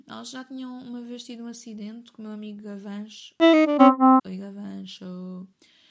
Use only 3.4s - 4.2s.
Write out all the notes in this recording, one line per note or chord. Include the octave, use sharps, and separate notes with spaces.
E4
D#4
D4
C4 C#4
C4